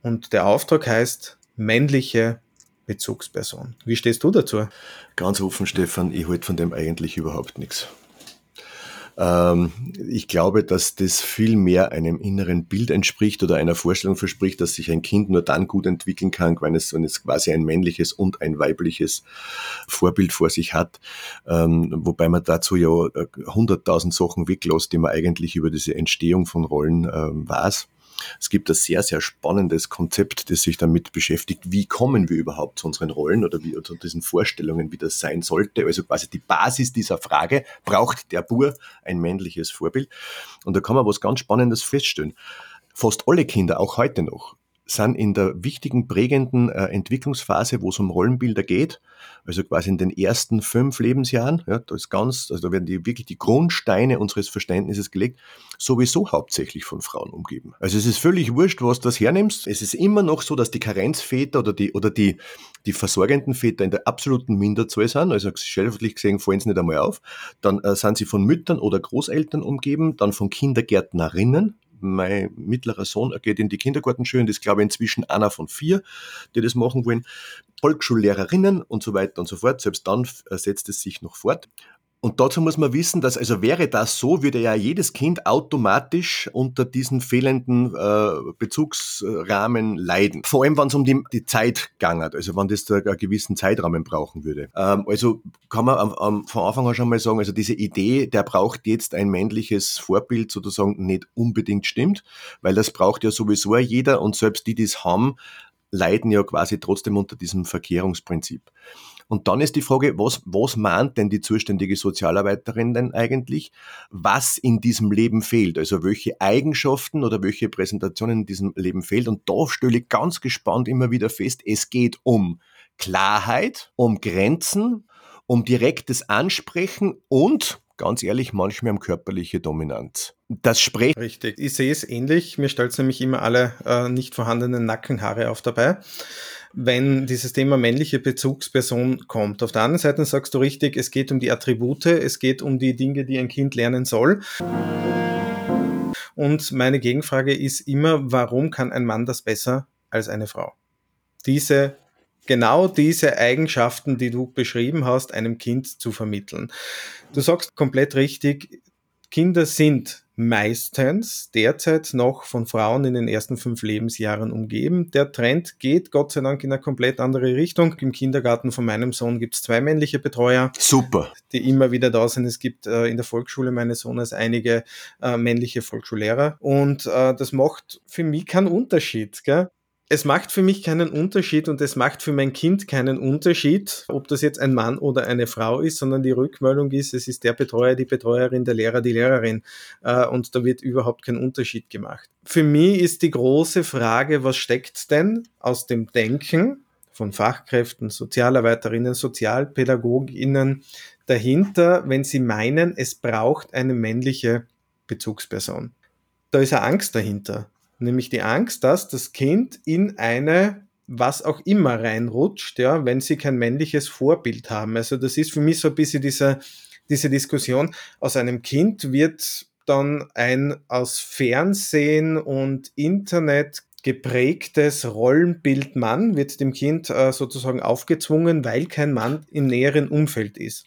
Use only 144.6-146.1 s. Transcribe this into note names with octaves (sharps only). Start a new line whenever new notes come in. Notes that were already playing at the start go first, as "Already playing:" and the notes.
Already playing: G#1 G#2 F3
G#1 A#3
G#2 F3
G2
D3 F3 A3 C4